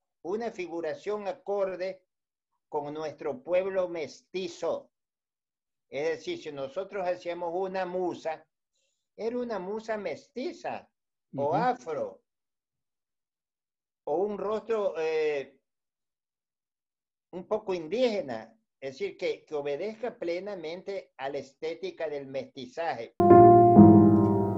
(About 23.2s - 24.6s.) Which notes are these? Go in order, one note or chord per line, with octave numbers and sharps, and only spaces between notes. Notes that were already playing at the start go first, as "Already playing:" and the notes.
Already playing: G#2 E3 G3 F4
A#1 F4
G#2 E3 G3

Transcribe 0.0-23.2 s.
una figuración acorde con nuestro pueblo mestizo, es decir, si nosotros hacíamos una musa, era una musa mestiza o afro, o un rostro eh, un poco indígena, es decir, que, que, obedezca plenamente a la estética del mestizaje.